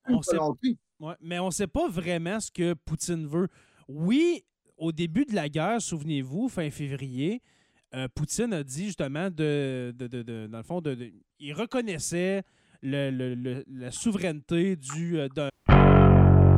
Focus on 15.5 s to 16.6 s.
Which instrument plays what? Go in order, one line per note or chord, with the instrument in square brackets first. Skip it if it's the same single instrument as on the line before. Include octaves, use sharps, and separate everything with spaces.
[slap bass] F#1 F#2